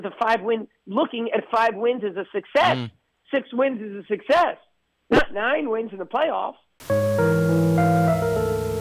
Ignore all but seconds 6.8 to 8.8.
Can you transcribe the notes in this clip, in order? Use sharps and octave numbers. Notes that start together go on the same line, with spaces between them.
G#2 C#5
E3 A#4
E3
G#2 F5
D2 E5
A#4
D2 A4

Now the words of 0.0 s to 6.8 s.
a five win. Looking at five wins as a success, mm. six wins is a success, not nine wins in the playoffs.